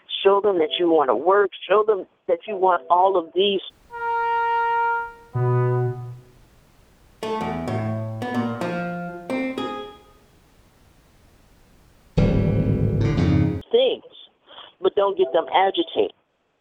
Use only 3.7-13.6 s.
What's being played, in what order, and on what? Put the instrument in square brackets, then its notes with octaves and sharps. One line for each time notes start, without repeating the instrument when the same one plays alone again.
[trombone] A#4
[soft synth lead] B2 [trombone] B3
[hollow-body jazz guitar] A3
E2
A2
B3
A#2
F3
C4
G#4
[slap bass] D1 G#1 E3 G3
A2 D3
F2 G#2 C#3